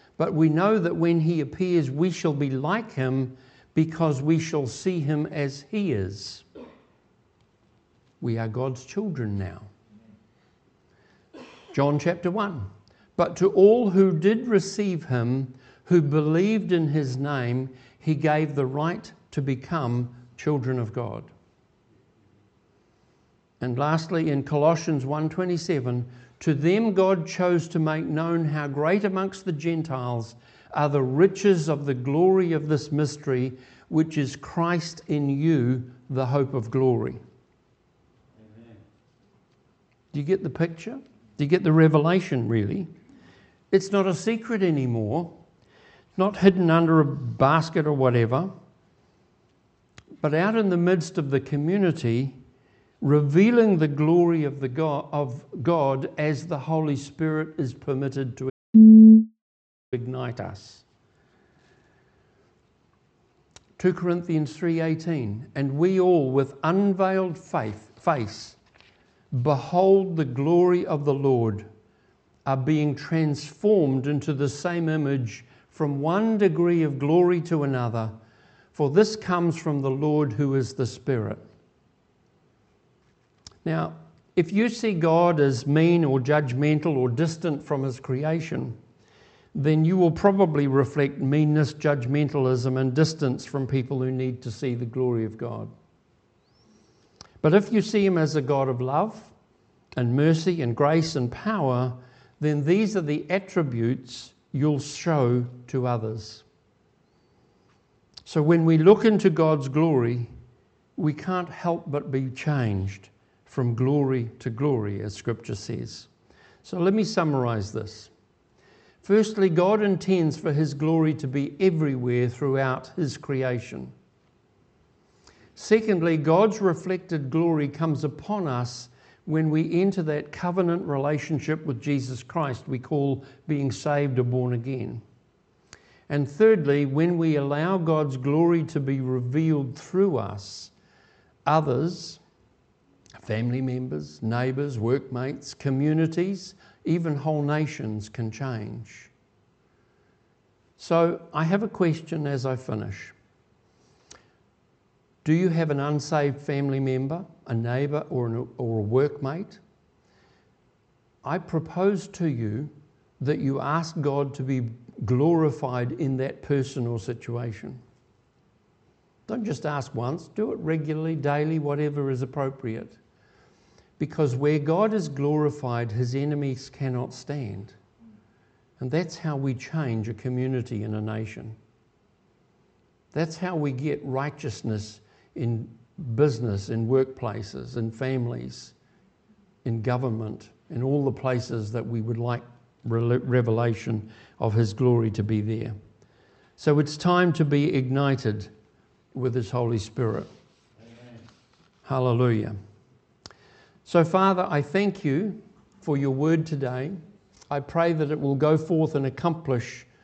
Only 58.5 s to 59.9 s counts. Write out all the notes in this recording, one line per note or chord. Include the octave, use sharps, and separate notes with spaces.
A3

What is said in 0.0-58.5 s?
but we know that when he appears, we shall be like him because we shall see him as he is. We are God's children now. John chapter 1. But to all who did receive him, who believed in his name, he gave the right to become children of God. And lastly in Colossians 1:27, to them God chose to make known how great amongst the Gentiles are the riches of the glory of this mystery, which is Christ in you, the hope of glory. Do you get the picture? Do you get the revelation, really? It's not a secret anymore, not hidden under a basket or whatever, but out in the midst of the community, revealing the glory of, the God, of God as the Holy Spirit is permitted to